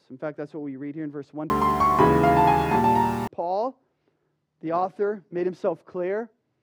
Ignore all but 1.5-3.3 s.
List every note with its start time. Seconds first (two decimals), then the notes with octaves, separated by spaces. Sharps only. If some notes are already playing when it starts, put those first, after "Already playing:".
Already playing: D2 D3 G3 C6
1.62 C6
1.80 C#6
1.98 D#2 C#3 E3 G#3 B5
2.23 F5
2.37 A5
2.47 G#5
2.71 A#2 G3 A5
2.84 A5
2.95 A#5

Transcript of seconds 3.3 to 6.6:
Paul, the author, made himself clear.